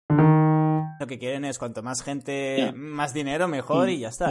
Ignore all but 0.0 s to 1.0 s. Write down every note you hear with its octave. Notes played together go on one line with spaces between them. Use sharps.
D3
D#3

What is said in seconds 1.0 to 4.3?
lo que quieren es cuanto más gente, más dinero, mejor mm. y ya está.